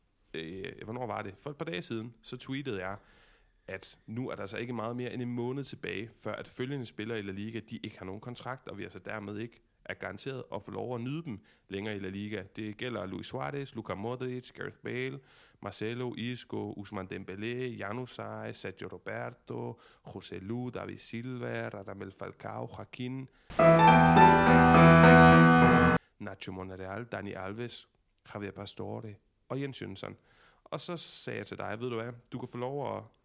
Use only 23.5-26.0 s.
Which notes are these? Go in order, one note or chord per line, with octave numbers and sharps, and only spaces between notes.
E3 E5
A5
E2 G5
G3 A5
E2
E3
E2
E2
F1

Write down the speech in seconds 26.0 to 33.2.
Nacho Monreal, Dani Alves, Javier Pastore og Jens Jønsson. Og så sagde jeg til dig, ved du hvad, du kan få lov at,